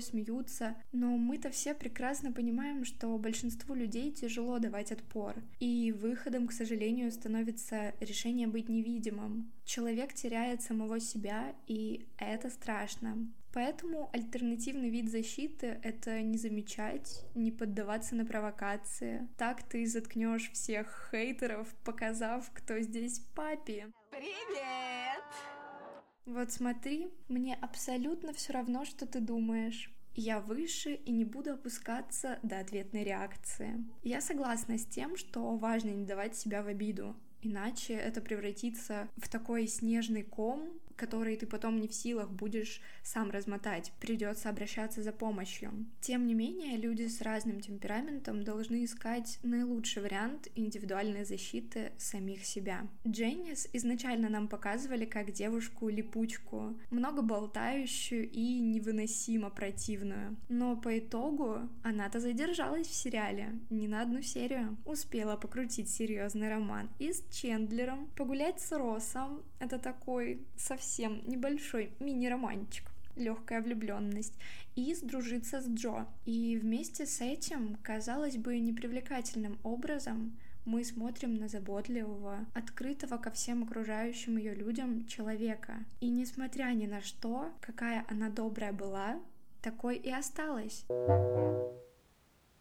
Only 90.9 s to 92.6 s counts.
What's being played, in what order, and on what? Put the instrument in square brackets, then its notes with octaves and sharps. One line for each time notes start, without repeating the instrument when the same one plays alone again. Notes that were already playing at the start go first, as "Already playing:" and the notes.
Already playing: [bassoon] B2
[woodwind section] G2
G#2